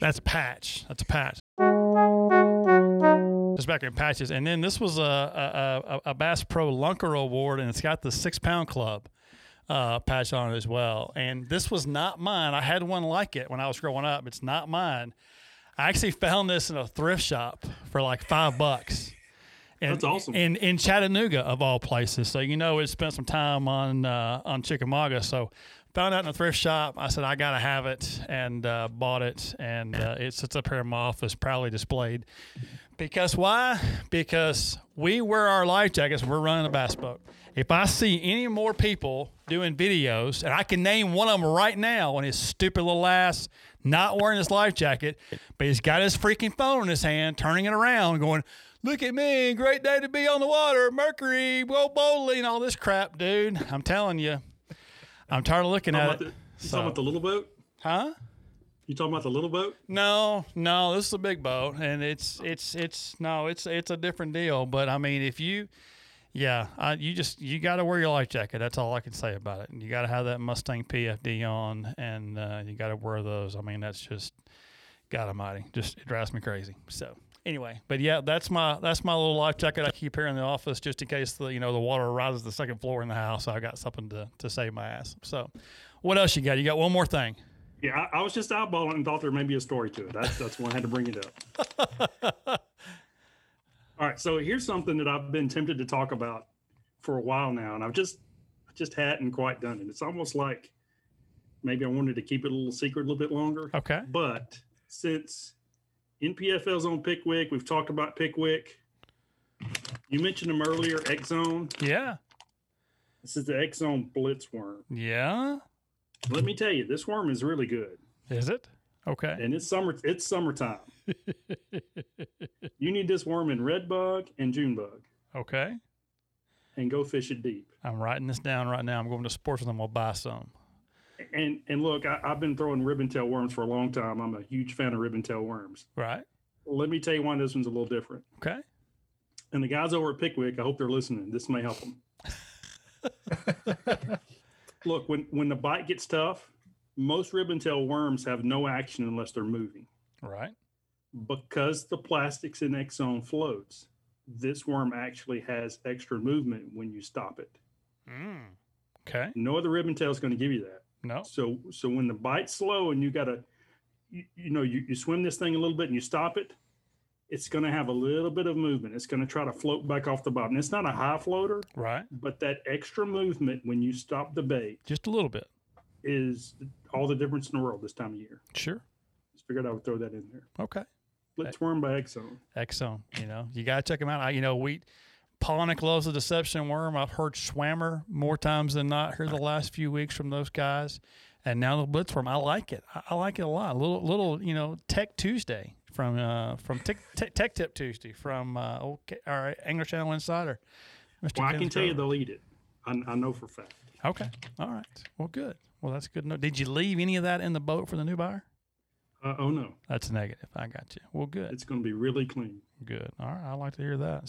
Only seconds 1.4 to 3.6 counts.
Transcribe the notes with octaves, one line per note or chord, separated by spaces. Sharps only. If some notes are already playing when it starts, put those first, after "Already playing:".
G#3 F#4
G#4
G#3 F#4
F#3 F#4
D#4